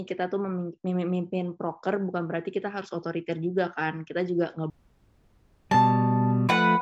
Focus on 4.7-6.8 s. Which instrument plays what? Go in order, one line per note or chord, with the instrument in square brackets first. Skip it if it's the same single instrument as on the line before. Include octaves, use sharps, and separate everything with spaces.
[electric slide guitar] B2 G3 [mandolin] A5
[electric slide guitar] F3 A3 [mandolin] B4 F#5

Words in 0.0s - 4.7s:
kita tuh memimpin proker bukan berarti kita harus otoriter juga kan kita juga nggak